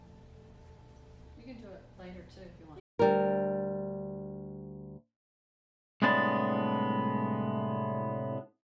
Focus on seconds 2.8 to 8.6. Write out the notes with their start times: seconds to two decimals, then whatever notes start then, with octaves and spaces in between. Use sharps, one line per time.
2.99 D2 G3 A#4
6.02 C2 A2 G#3 B3 D4 A5